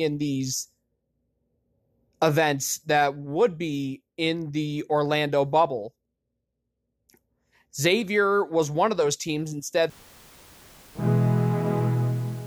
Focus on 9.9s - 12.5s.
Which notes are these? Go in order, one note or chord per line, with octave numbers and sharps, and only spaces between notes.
B2 E3 G#3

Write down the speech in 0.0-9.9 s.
in these events that would be in the Orlando bubble. Xavier was one of those teams. Instead,